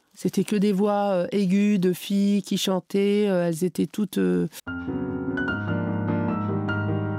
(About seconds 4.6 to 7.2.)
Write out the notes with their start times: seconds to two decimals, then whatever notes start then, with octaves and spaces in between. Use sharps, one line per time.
4.66 F2 F6
4.87 C#3 F#3 B3
5.07 F2
5.27 C#3 F#3 B3
5.37 F#6
5.48 G#2 F6
5.67 F3 A#3 D4 F6
5.87 G#2
6.08 F3 A#3 D4
6.28 G#2 E6
6.48 D#3 G3
6.68 G#2 F6
6.88 D#3 G3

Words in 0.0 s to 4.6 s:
C'était que des voix euh, aiguës de filles qui chantaient. elles étaient toutes